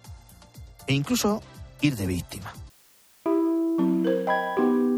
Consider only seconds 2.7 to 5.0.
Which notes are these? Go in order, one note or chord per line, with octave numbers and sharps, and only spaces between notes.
E4 G4
F#3 C4
A#4 C5
D#5 G5 B5 G#6
B3 D#4 F#4 G4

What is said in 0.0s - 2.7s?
e incluso ir de víctima,